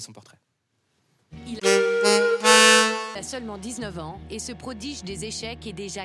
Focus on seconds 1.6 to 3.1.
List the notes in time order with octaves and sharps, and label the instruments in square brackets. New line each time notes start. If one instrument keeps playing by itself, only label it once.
[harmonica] G3 [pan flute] A#4
[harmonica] G#3
[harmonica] A3 [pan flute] B4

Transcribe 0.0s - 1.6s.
son portrait. Il